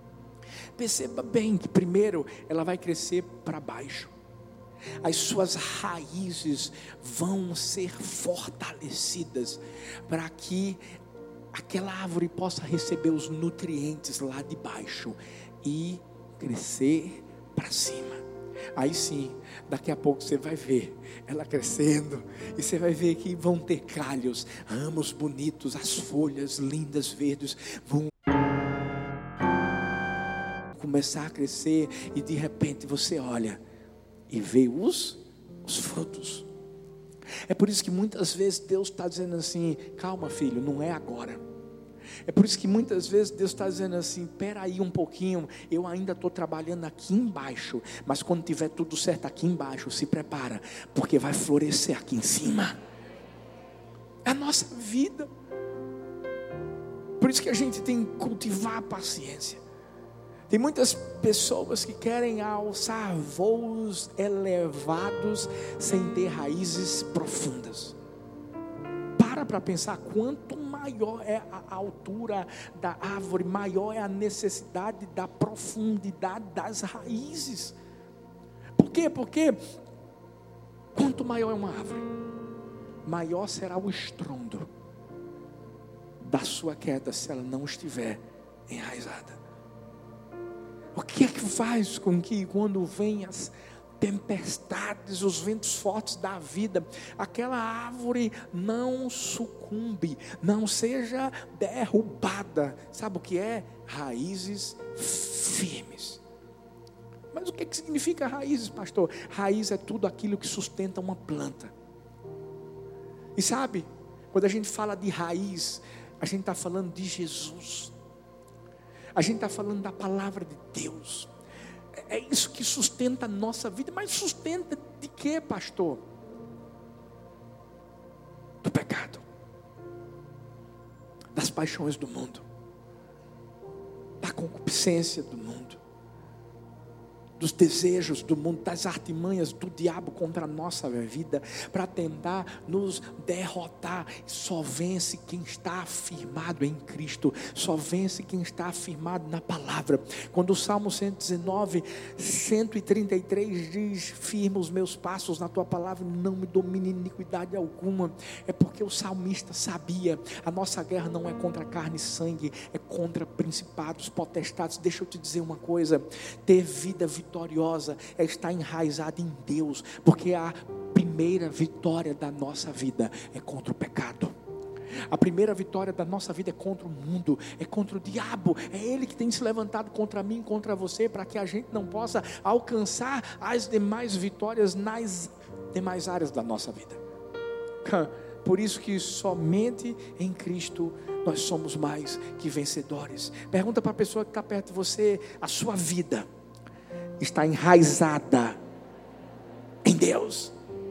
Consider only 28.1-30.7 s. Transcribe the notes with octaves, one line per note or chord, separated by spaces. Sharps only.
F1 C#3 C#4 D4 F5 A5
G1 F#3 C4 F4 G5 A5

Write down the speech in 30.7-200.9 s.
começar a crescer, e de repente você olha e vê os, os frutos. É por isso que muitas vezes Deus está dizendo assim: calma, filho, não é agora. É por isso que muitas vezes Deus está dizendo assim: espera aí um pouquinho, eu ainda estou trabalhando aqui embaixo, mas quando tiver tudo certo aqui embaixo, se prepara, porque vai florescer aqui em cima. É a nossa vida. Por isso que a gente tem que cultivar a paciência. Tem muitas pessoas que querem alçar voos elevados sem ter raízes profundas. Para para pensar quanto maior é a altura da árvore, maior é a necessidade da profundidade das raízes. Por quê? Porque quanto maior é uma árvore, maior será o estrondo da sua queda se ela não estiver enraizada. O que é que faz com que quando vem as tempestades, os ventos fortes da vida, aquela árvore não sucumbe, não seja derrubada. Sabe o que é? Raízes firmes. Mas o que, que significa raízes, pastor? Raiz é tudo aquilo que sustenta uma planta. E sabe, quando a gente fala de raiz, a gente está falando de Jesus. A gente está falando da palavra de Deus. É isso que sustenta a nossa vida. Mas sustenta de quê, pastor? Do pecado, das paixões do mundo, da concupiscência do mundo dos desejos do mundo, das artimanhas do diabo contra a nossa vida, para tentar nos derrotar. Só vence quem está afirmado em Cristo, só vence quem está afirmado na palavra. Quando o Salmo 119, 133 diz: Firma os meus passos na tua palavra, não me domine iniquidade alguma, é porque o salmista sabia: a nossa guerra não é contra carne e sangue, é contra principados, potestades. Deixa eu te dizer uma coisa: ter vida vitória vitoriosa é estar enraizada em Deus, porque a primeira vitória da nossa vida é contra o pecado. A primeira vitória da nossa vida é contra o mundo, é contra o diabo. É ele que tem se levantado contra mim, contra você, para que a gente não possa alcançar as demais vitórias nas demais áreas da nossa vida. Por isso que somente em Cristo nós somos mais que vencedores. Pergunta para a pessoa que está perto de você a sua vida está enraizada em Deus.